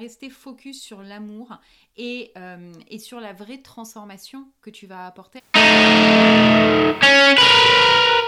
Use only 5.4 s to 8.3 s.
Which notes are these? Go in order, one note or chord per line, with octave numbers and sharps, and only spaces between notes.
A3 D#4
C#4
A#4 B4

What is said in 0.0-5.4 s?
rester focus sur l'amour et, euh, et sur la vraie transformation que tu vas apporter